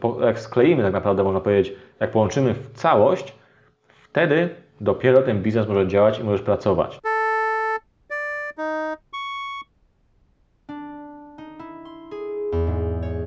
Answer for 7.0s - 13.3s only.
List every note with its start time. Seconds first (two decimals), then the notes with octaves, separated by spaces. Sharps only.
7.05 A4
8.10 D5
8.58 D#4
9.13 C#6
10.69 D4
11.38 D#4
11.59 E4
11.85 C6
12.11 G#4
12.52 E2
12.67 G#2
13.02 C#5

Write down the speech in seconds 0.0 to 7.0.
jak skleimy tak naprawdę, można powiedzieć, jak połączymy w całość, wtedy dopiero ten biznes może działać i możesz pracować.